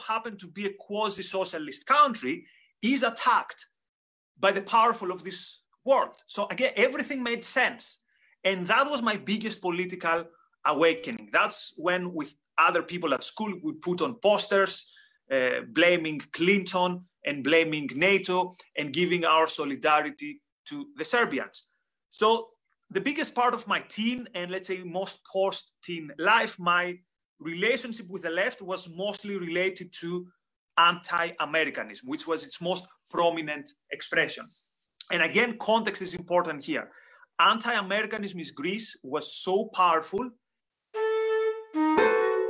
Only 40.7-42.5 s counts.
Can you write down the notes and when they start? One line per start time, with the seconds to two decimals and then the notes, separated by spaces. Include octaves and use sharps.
40.95 A4
41.74 D#4
41.97 F#4 A4 B4 C5